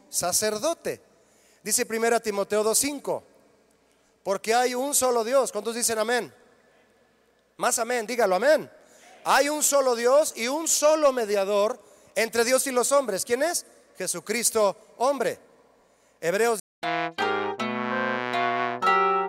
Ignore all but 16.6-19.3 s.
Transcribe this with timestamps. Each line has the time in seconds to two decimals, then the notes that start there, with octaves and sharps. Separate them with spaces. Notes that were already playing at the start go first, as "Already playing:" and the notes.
16.83 E3 F4
17.18 G#2 G4 G#4 A#4
17.60 B2 A3
17.91 C5
18.33 F4 F#4
18.82 F#3 G4 A#4 E6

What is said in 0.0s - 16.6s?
sacerdote. Dice 1 Timoteo 2.5, Porque hay un solo Dios. ¿Cuántos dicen amén? Más amén, dígalo amén. Hay un solo Dios y un solo mediador entre Dios y los hombres. ¿Quién es? Jesucristo, hombre. Hebreos